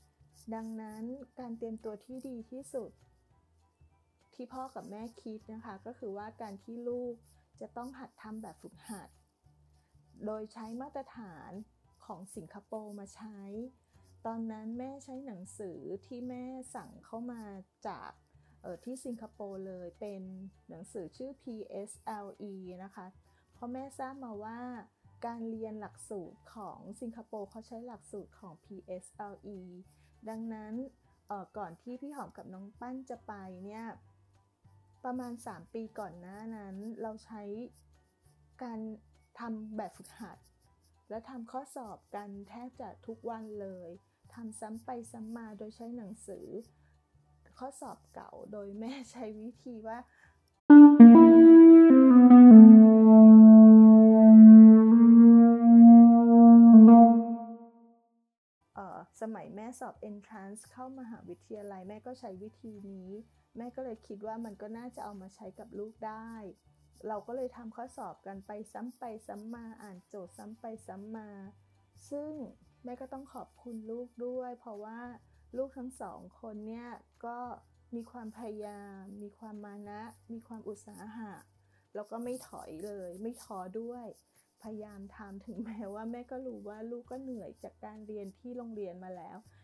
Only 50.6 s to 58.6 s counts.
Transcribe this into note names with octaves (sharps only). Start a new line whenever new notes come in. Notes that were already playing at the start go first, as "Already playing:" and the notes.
D4
A#3
E4
C4
B3
B3
A3
A#3
A3
A#3